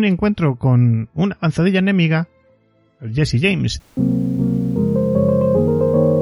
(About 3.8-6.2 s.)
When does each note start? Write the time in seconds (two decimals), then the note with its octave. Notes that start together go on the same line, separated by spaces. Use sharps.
3.97 C#2 C3 F#3 A#3 C4
4.36 C#2 C3 F#3 A#3
4.76 F#2 C#3 F3 G#3 A#4
4.96 C5
5.15 F#2 C#3 F3 G#3 C#5
5.29 C5
5.41 C5
5.55 F#2 D#3 A#3 G#4
5.68 A#4
5.81 C5
5.94 D#3 A#3 C#5